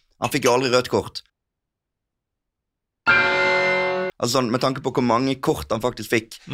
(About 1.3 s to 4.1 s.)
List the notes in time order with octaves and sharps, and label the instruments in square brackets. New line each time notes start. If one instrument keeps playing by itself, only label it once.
[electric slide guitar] F#4 C#5 A5 [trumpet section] B4 C6 [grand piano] F6 G6 D7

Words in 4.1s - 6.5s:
Altså sånn, Med tanke på hvor mange kort han faktisk fikk,